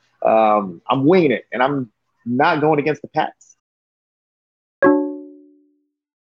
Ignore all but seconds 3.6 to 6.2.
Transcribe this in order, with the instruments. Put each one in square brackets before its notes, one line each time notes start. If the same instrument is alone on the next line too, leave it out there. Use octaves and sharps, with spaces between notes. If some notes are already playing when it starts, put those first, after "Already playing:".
[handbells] D4 F#4 C#5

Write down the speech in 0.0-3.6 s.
um I'm winging it, and I'm not going against the Pats.